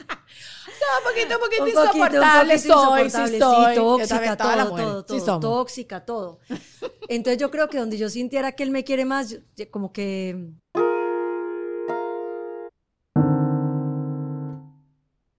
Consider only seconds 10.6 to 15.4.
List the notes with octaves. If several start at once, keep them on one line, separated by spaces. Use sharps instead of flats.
F4 G#4 A#4
F5 A#5
D3 D#3 C4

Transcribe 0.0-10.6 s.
un poquito, un poquito un poquito, un insoportable poquito soy, insoportable, sí soy. sí, tóxica, todo, todo, sí todo, tóxica, todo. Entonces yo creo que donde yo sintiera que él me quiere más, yo- como que,